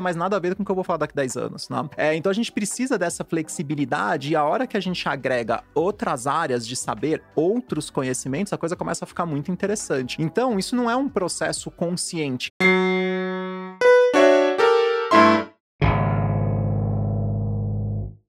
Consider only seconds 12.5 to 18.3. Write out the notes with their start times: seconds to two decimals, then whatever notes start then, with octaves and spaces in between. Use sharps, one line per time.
12.60 F#3 C7
13.81 B4
14.14 D4 F#4 C#5 E5
14.58 G4 A4 A#4
15.11 G2 A3 E4 E5 C6
15.82 G#1 C#3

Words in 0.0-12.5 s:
mais nada a ver com o que eu vou falar daqui a 10 anos, né? É, então a gente precisa dessa flexibilidade e a hora que a gente agrega outras áreas de saber, outros conhecimentos, a coisa começa a ficar muito interessante. Então, isso não é um processo consciente